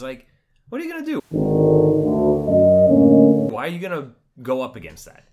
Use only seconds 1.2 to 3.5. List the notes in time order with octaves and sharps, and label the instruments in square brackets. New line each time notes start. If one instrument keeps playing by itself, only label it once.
[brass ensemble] G#1 D3 D#3
D2
F#2 D#5
A2 D3 A#3 C#4